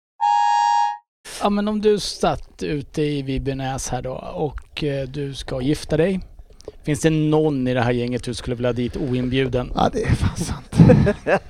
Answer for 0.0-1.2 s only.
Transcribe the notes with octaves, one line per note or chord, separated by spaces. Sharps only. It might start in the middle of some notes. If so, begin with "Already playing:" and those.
G#5 A#5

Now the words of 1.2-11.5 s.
Ja men om du satt ute i Vibynäs här då och eh, du ska gifta dig. Finns det någon i det här gänget du skulle vilja dit oinbjuden? Ja det är fan sant.